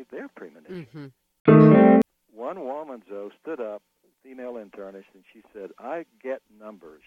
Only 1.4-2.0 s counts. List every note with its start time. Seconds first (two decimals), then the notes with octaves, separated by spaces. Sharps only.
1.48 D#3 A3
1.71 G3 C4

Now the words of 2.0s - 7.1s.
One woman, though, stood up, female internist, and she said, I get numbers.